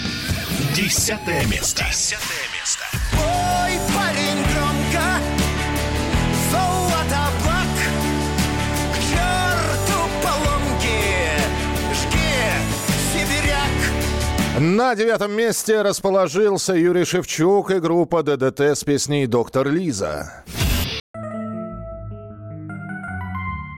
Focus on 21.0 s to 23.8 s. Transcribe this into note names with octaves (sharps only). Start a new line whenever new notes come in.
A2 E5
D#5
A3 E5
F3
A1
G#2
G#3
G#2
D#3
G3 F5
G3 F#5
F5
F#2 F#5
B5
F#2
C6
D2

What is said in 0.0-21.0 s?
Десятое место. Десятое На девятом месте расположился Юрий Шевчук и группа ДДТ с песней «Доктор Лиза».